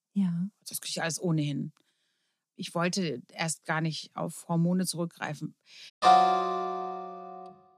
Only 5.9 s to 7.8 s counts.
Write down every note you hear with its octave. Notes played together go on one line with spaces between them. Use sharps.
F#3 F4 F#4 C5 D5 D#5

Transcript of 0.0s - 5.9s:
Ja. Das kriege ich alles ohnehin. Ich wollte erst gar nicht auf Hormone zurückgreifen,